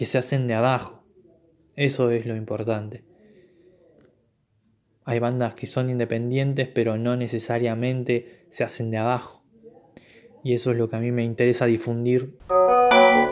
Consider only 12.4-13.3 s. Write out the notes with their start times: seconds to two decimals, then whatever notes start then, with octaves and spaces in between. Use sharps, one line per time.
12.49 F#3 D#6
12.68 B3
12.91 F#3 A#3 B4 G5 D6
13.14 D2